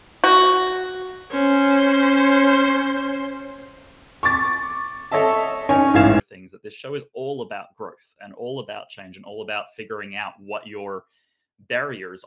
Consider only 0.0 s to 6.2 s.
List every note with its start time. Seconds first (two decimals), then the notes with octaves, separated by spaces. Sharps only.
0.24 F#4
1.32 C#4 C5
4.23 C#6 D6 A6
5.12 A4 C#5 D#5 E5 A5
5.69 C#4 D#4 C#5 G#5
5.94 A1 G#2 E3 F5 G#6 E7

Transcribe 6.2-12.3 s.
things that this show is all about growth and all about change and all about figuring out what your barriers